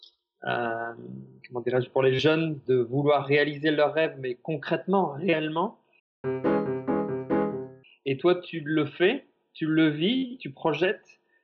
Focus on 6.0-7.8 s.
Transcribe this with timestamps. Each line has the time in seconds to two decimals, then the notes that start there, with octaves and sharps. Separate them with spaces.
6.24 C3
6.44 E3 G#3 C#4
6.66 C3
6.87 E3 G#3 C#4
7.08 C3
7.30 E3 G#3 C#4
7.51 C3